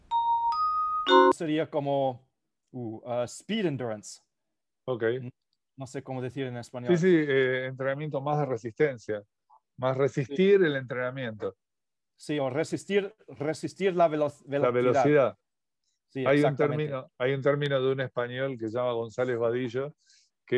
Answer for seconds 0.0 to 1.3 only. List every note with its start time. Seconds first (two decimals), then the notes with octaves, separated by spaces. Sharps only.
0.11 A#5
0.52 D#6
1.07 C#4 E4 F#4 C5 A#5 C6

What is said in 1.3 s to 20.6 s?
sería como uh, uh, speed endurance. Ok. No sé cómo decir en español. Sí, sí, eh, entrenamiento más de resistencia. Más resistir el entrenamiento. Sí, o resistir, resistir la, velocidad. La velocidad hay, un término, hay un término de un español que se llama González Vadillo, que